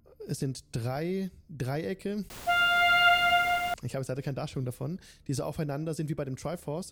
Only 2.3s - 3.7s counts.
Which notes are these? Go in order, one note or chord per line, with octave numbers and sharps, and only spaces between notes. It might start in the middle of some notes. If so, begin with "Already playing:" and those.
F5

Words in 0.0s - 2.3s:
es sind drei Dreiecke.